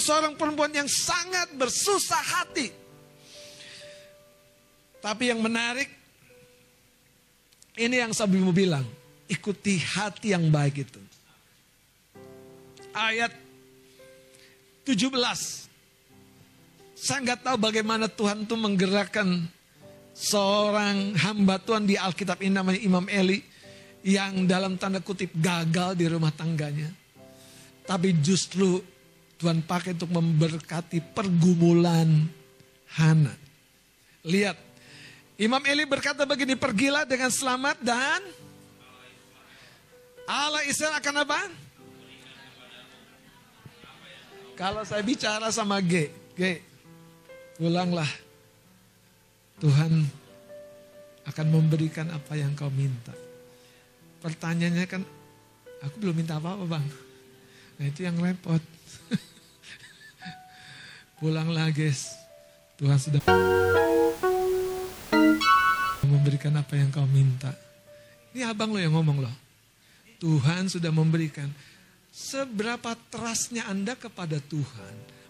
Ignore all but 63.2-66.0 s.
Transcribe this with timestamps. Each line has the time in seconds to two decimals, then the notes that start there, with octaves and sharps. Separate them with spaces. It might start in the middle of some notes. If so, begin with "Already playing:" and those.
63.27 F#2 F#4 A#4 F6 G6
63.74 E4 A#4 G#5
64.23 F#4
65.12 A3 D#4 F6 B6
65.41 C#6 E6 F#6